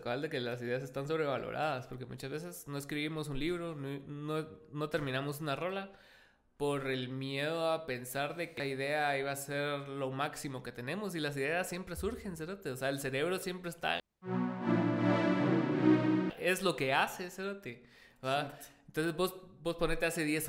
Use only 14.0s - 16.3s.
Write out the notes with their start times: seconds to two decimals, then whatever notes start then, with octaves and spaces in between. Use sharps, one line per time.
14.21 B2 F#3
14.59 A#2 F3 D4 E4
14.96 A#2 F#3 D4 E4
15.33 C3 D#3 F#3
15.70 B2 F#3 D#4